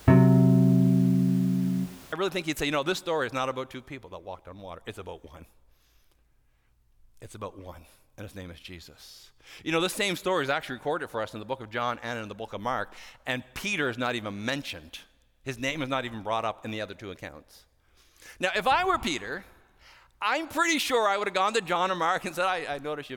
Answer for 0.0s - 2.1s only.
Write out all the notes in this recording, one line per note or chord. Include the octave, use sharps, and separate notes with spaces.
C3 F#3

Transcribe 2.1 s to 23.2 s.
really think he'd say, you know, this story is not about two people that walked on water, it's about one. It's about one, and his name is Jesus. You know, this same story is actually recorded for us in the book of John and in the book of Mark, and Peter is not even mentioned. His name is not even brought up in the other two accounts. Now, if I were Peter, I'm pretty sure I would have gone to John or Mark and said, I, I noticed you